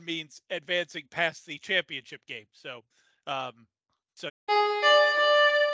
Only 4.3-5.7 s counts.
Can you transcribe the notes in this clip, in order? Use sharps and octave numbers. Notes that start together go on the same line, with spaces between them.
G#4
D5
D5